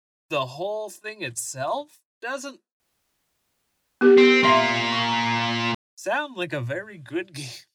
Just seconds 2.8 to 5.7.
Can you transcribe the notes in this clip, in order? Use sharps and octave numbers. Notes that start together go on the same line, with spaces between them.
B3 G4 A#4
C4
A#2 A#3 E5 C6
C#6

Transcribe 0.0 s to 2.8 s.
the whole thing itself doesn't